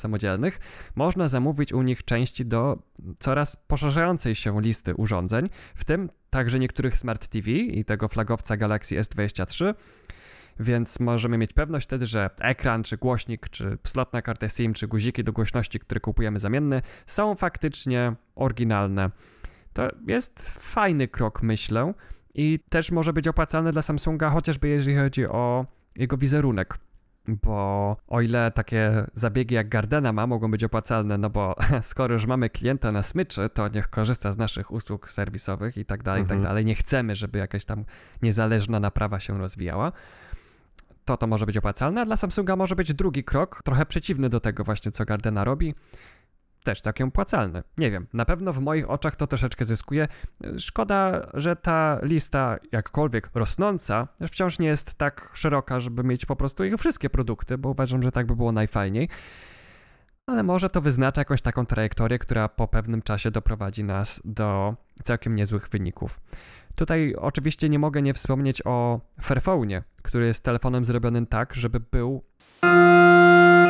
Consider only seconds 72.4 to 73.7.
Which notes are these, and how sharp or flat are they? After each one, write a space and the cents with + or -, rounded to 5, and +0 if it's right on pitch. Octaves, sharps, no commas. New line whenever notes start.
F3 +0 F4 +0 D#6 +5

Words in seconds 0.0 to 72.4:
samodzielnych. Można zamówić u nich części do coraz poszerzającej się listy urządzeń, w tym także niektórych Smart TV i tego flagowca Galaxy S23 więc możemy mieć pewność wtedy, że ekran, czy głośnik, czy slot na kartę SIM, czy guziki do głośności, które kupujemy zamienne, są faktycznie oryginalne. To jest fajny krok, myślę, i też może być opłacalny dla Samsunga, chociażby jeżeli chodzi o jego wizerunek. Bo o ile takie zabiegi jak Gardena ma mogą być opłacalne, no bo skoro już mamy klienta na smyczy, to niech korzysta z naszych usług serwisowych i tak dalej, i tak mhm. dalej. Nie chcemy, żeby jakaś tam niezależna naprawa się rozwijała to to może być opłacalne, a dla Samsunga może być drugi krok, trochę przeciwny do tego właśnie, co Gardena robi, też całkiem opłacalny. Nie wiem, na pewno w moich oczach to troszeczkę zyskuje. Szkoda, że ta lista, jakkolwiek rosnąca, wciąż nie jest tak szeroka, żeby mieć po prostu ich wszystkie produkty, bo uważam, że tak by było najfajniej. Ale może to wyznacza jakąś taką trajektorię, która po pewnym czasie doprowadzi nas do całkiem niezłych wyników. Tutaj oczywiście nie mogę nie wspomnieć o Fairphone, który jest telefonem zrobionym tak, żeby był